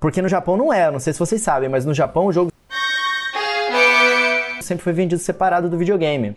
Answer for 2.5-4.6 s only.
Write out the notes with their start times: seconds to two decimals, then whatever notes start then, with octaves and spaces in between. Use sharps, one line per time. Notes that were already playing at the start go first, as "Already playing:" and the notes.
2.72 C#6 G6 A#6
3.35 G#4 F5
3.71 B3 E5 D6 G6 C#7